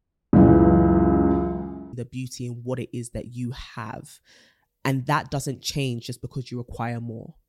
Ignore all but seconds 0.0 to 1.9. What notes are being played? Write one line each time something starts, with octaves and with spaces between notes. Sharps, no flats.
C#2 F#2 E3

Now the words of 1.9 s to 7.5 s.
the beauty in what it is that you have. And that doesn't change just because you require more.